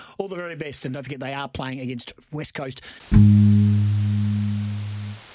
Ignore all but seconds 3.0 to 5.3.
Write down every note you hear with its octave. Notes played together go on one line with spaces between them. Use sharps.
G#2 G#3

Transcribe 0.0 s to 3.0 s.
all the very best. And don't forget, they are playing against West Coast